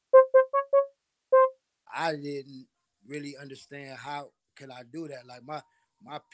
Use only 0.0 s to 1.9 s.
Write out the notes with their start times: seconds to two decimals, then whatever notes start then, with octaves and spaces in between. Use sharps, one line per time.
0.13 C5
0.34 C5
0.53 C#5
0.73 C#5
1.32 C5